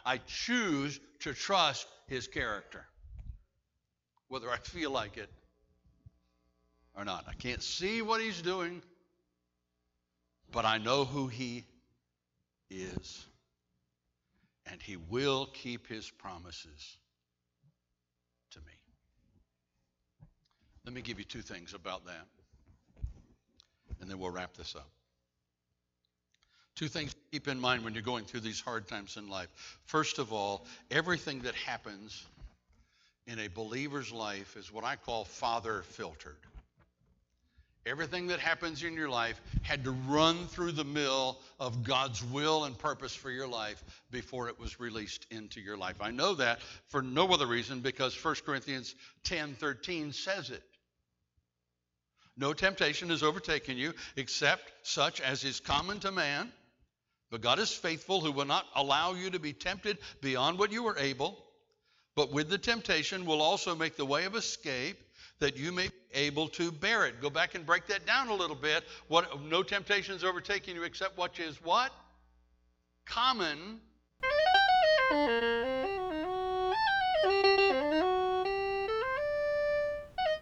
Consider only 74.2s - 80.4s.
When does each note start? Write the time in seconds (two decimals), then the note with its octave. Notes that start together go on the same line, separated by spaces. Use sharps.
74.23 C5
74.31 D5
74.39 D#5
74.46 F#5
74.54 G5
74.68 F#5
74.83 D#5
74.98 C5
75.12 D4
75.27 A#3
75.41 A#3
75.63 C4
75.85 G4
75.98 F#4
76.11 D#4
76.24 F#4
76.74 A5
76.87 G5
77.01 F#5
77.15 D#5
77.25 F#4
77.29 G4
77.44 G4
77.58 G4
77.71 C4
77.81 D4
77.92 D#4
78.01 F#4
78.45 G4
78.88 A4
79.02 C5
79.17 D5
80.18 F#5
80.26 D#5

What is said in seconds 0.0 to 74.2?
I choose to trust His character whether I feel like it or not. I can't see what he's doing, but I know who he is. And he will keep his promises to me. Let me give you two things about that, and then we'll wrap this up. Two things to keep in mind when you're going through these hard times in life. First of all, everything that happens in a believer's life is what I call father filtered. Everything that happens in your life had to run through the mill of God's will and purpose for your life before it was released into your life. I know that for no other reason because 1 Corinthians 10:13 says it. No temptation has overtaken you except such as is common to man. But God is faithful who will not allow you to be tempted beyond what you are able but with the temptation will also make the way of escape that you may be able to bear it. Go back and break that down a little bit. What no temptation is overtaking you except what is what? Common